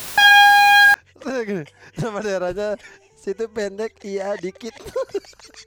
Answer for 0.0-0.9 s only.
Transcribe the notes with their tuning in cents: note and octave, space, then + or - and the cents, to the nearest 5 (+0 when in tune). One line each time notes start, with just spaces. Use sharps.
G#5 -35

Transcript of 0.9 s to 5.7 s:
Gini. Nama daerahnya situ pendek iya dikit.